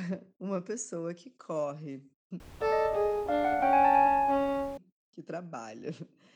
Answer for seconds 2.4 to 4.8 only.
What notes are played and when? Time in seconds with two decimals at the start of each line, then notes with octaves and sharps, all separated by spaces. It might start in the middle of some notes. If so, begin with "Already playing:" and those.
2.62 A4 D5
2.72 D#5
2.95 G#4
3.29 D4 F5
3.45 F#5
3.62 C#4 G5
3.73 G#5
3.85 A5
3.95 G#5
4.29 C#4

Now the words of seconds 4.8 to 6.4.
que trabalha.